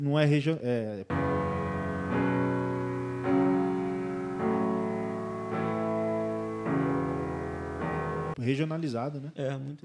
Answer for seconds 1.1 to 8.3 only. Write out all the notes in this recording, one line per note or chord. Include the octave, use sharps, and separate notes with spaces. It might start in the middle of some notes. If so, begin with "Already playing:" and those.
Already playing: F#1 E2 C#3 E3 B3
B2 F#3 C#4 G#4 B4
C#2 C#3 F#3 C#4
A1 A2 F#3 A3
A2 E3 A3 E4
E1 E2 C#3 E3
E1 E2 D#3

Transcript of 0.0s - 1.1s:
não é, é